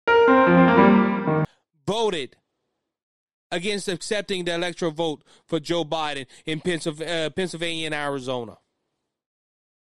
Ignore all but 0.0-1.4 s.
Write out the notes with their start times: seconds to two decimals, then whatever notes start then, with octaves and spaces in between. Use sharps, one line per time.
0.07 A#4
0.28 C4
0.47 F3
0.57 C4
0.68 A#3
0.78 G3
1.27 D#3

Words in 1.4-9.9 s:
voted against accepting the electoral vote for Joe Biden in uh, Pennsylvania and Arizona.